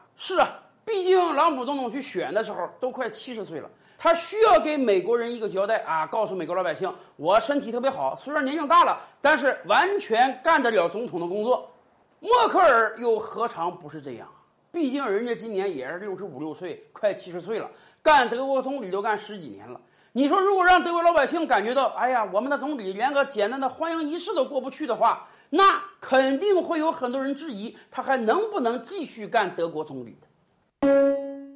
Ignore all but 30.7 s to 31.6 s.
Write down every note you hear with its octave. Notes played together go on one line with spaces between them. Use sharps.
C#4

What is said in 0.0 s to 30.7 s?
是啊，毕竟朗普总统去选的时候都快七十岁了，他需要给美国人一个交代啊，告诉美国老百姓，我身体特别好，虽然年龄大了，但是完全干得了总统的工作。默克尔又何尝不是这样？毕竟人家今年也是六十五六岁，快七十岁了，干德国总理都干十几年了。你说，如果让德国老百姓感觉到，哎呀，我们的总理连个简单的欢迎仪式都过不去的话，那肯定会有很多人质疑他还能不能继续干德国总理的。